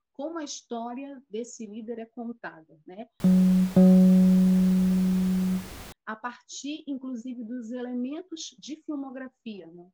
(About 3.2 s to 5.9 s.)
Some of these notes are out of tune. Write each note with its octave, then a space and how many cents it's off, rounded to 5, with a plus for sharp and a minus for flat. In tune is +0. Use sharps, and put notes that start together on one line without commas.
F#3 +0
F#3 +5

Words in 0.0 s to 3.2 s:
como a história desse líder é contada, né?